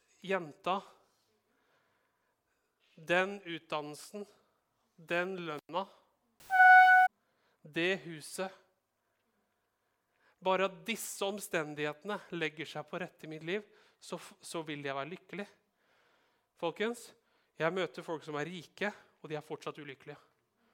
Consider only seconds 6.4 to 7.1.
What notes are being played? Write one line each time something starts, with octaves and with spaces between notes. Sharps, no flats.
F#5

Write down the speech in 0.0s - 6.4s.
jenta, den utdannelsen, den lønna,